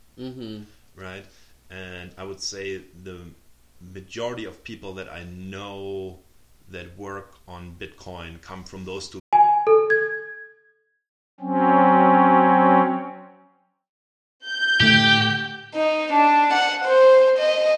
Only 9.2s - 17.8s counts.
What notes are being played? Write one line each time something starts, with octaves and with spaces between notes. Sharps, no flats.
G#5
A4
G#6
F#3 C4 C#4
G6
A2 D3 A3 G4
D#4
D4
F#5
C5
D#5